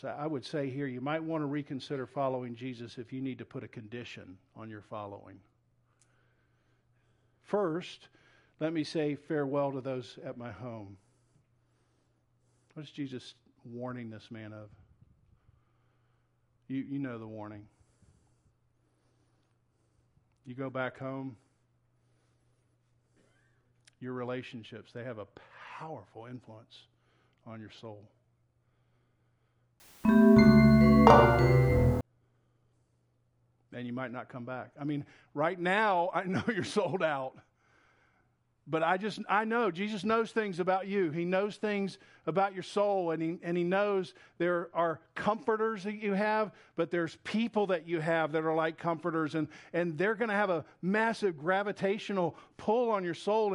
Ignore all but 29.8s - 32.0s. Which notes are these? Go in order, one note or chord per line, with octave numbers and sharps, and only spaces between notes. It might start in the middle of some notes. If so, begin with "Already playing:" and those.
A3 B3 G4
C#2 F#4 C7
C#4 B4
B2 F4 F#4 A#4 D5 F5
C3 B4
E1 B2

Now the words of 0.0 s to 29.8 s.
I would say here you might want to reconsider following Jesus if you need to put a condition on your following. First, let me say farewell to those at my home. What is Jesus warning this man of? You, you know the warning. You go back home, your relationships, they have a powerful influence on your soul.